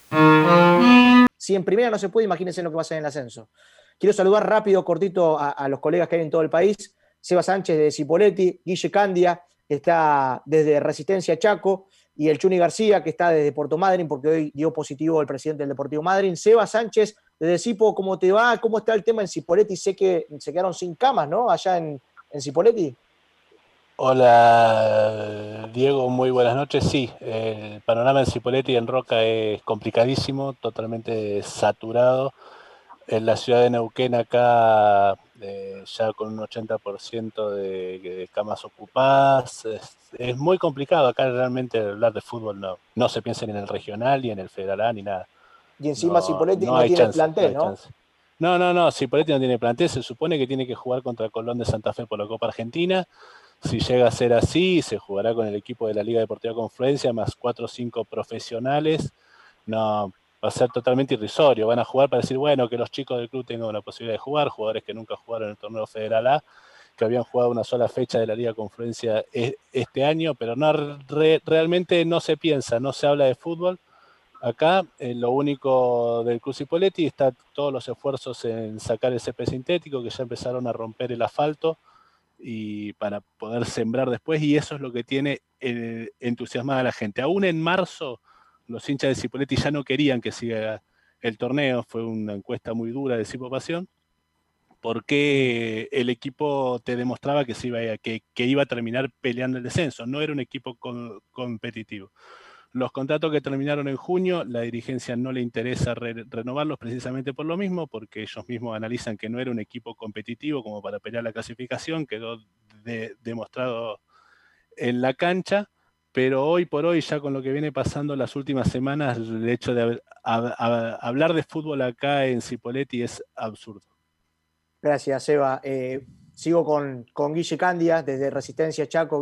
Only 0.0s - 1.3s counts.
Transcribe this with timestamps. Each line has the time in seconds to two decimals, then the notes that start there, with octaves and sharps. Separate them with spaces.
0.13 D#3
0.46 F3
0.80 B3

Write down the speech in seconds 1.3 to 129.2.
Si en primera no se puede, imagínense lo que va a ser en el ascenso. Quiero saludar rápido, cortito, a, a los colegas que hay en todo el país. Seba Sánchez de Cipoletti, Guille Candia, que está desde Resistencia Chaco, y el Chuni García, que está desde Puerto Madryn, porque hoy dio positivo el presidente del Deportivo Madryn. Seba Sánchez, desde Cipo, ¿cómo te va? ¿Cómo está el tema en Cipoletti? Sé que se quedaron sin camas, ¿no? Allá en, en Cipoletti. Hola Diego, muy buenas noches. Sí, el panorama en Cipolletti en Roca es complicadísimo, totalmente saturado. En la ciudad de Neuquén acá eh, ya con un 80% de, de camas ocupadas. Es, es muy complicado acá realmente hablar de fútbol. No, no se piensa ni en el regional, ni en el federal A, ni nada. Y encima No, Cipoletti no, tiene chance, plantel, ¿no? No, no, no, Cipolletti no tiene plantel, se supone que tiene que jugar contra Colón de Santa Fe por la Copa Argentina. Si llega a ser así, se jugará con el equipo de la Liga Deportiva Confluencia, más cuatro o cinco profesionales. No, va a ser totalmente irrisorio. Van a jugar para decir, bueno, que los chicos del club tengan una posibilidad de jugar, jugadores que nunca jugaron en el torneo federal A, que habían jugado una sola fecha de la Liga Conferencia e, este año, pero no realmente no se piensa, no se habla de fútbol. Acá eh, lo único del Cruz Poletti está todos los esfuerzos en sacar el césped sintético, que ya empezaron a romper el asfalto y para poder sembrar después, y eso es lo que tiene eh, entusiasmada a la gente. Aún en marzo, los hinchas de Cipoletti ya no querían que siga el torneo, fue una encuesta muy dura de Cipopasión, porque el equipo te demostraba que, se iba, que, iba a terminar peleando el descenso, no era un equipo competitivo. Los contratos que terminaron en junio, la dirigencia no le interesa renovarlos precisamente por lo mismo, porque ellos mismos analizan que no era un equipo competitivo como para pelear la clasificación, quedó demostrado en la cancha, pero hoy por hoy, ya con lo que viene pasando las últimas semanas, el hecho de hablar de fútbol acá en Cipoletti es absurdo. Gracias, Eva. Eh, sigo con, con, Guille Candia, desde Resistencia Chaco.